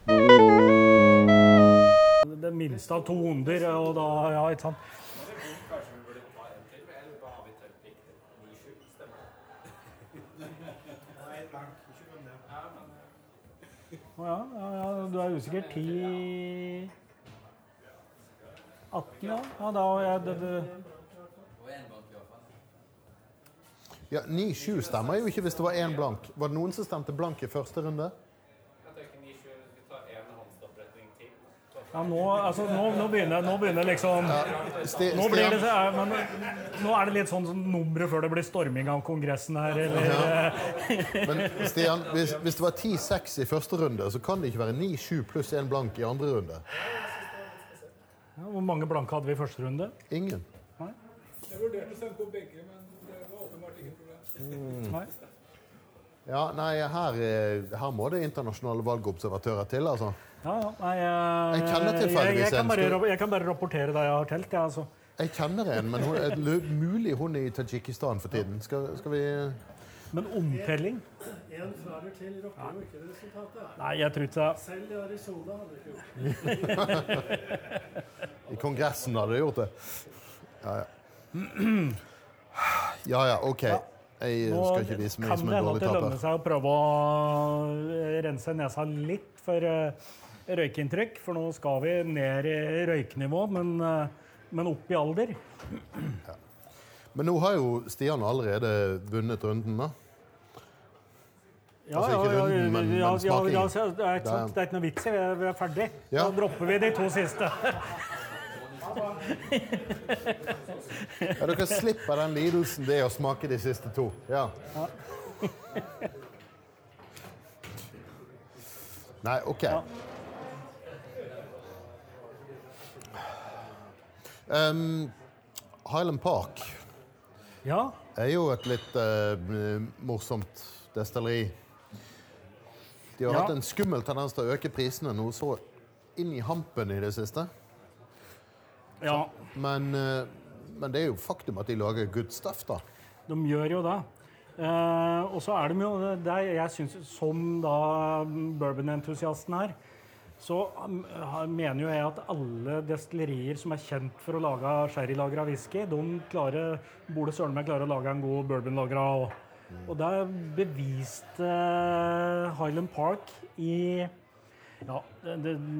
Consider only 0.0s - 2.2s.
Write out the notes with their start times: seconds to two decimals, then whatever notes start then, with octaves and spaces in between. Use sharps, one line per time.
0.09 A2 D#5
0.19 C#5
0.24 B2
0.29 B4
0.38 A2 A4
0.49 G#4
0.59 B4
0.69 C#5
0.99 G#2
1.28 E5
1.58 D#5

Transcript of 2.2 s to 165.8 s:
det minste av to onder, og da Ja, ikke sant. Kanskje vi burde ta en til? Jeg lurer på, har vi tømt riktig? 9-7, stemmer det? Nei, blank. Ikke glem det. Ja, men Ja, ja, ja, du er usikker. 10 18, ja. ja da, ja, det, det, fall. Ja, 9-7 stemmer jo ikke hvis det var én blank. Var det noen som stemte blank i første runde? Jeg tenker 9-7 skal ta en håndstoppretning til. Ja, nå, altså, nå, nå begynner nå begynner liksom Sti- Nå blir det, ja, men, nå er det litt sånn, nummeret før det blir storming av Kongressen her, eller men Stian hvis, hvis det var 10-6 i første runde, så kan det ikke være 9-7 pluss 1 blank i andre runde. ja, Hvor mange blanke hadde vi i første runde? Ingen. Jeg vurderte å sende på begge, men det var åpenbart ingen problem. Nei. Ja, nei, her, er- her må det internasjonale valgobservatører til, altså. Ja, ja, nei, jeg, Jeg kjenner tilfeldigvis jeg, jeg, kan bare, jeg kan bare rapportere det jeg har telt. Ja, altså. Jeg kjenner en, men hun, er mulig hun er i Tadsjikistan for tiden. Skal, skal vi Men omtelling? En farer til rokker jo ikke resultatet. Nei, jeg tror ikke Selv i Arizona hadde det ikke gjort det. I Kongressen hadde gjort det. Ja, ja. Ja ja, OK. Jeg Nå skal ikke vise meg kan som det en hende at dårlig det lønner seg å prøve å eh, rense nesa litt for røykeinntrykk. For nå skal vi ned i røyknivå, men, eh, men opp i alder. Men nå har jo Stian allerede vunnet runden, da. Ja, Altså, ikke runden, men- men ja, ja, ja, det, er ikke det er ikke noe vits i. Vi er- er ferdig. Ja. Da dropper vi de to siste. Ja, dere slipper den lidelsen det er å smake de siste to. Ja. Nei, OK. Um, Highland Park Ja, er jo et litt uh, morsomt destilleri. De har Ja. hatt en skummel tendens til å øke prisene noe så inn i hampen i det siste. ja. Men, eh, men det er jo faktum at de lager good stuff, da. De gjør jo det. Eh, og så er de jo det er, Jeg syns som da bourbonentusiasten her, så um, mener jo jeg at alle destillerier som er kjent for å lage sherrylagra whisky, de klarer, burde søren meg klare å lage en god bourbonlagra òg. Og det beviste eh, Highland Park i ja, det,